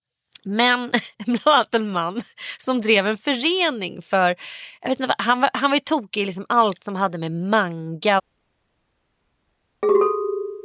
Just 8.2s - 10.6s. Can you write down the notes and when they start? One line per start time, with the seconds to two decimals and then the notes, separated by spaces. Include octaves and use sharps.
9.83 G#4
9.89 G4
9.95 F#4
10.01 A4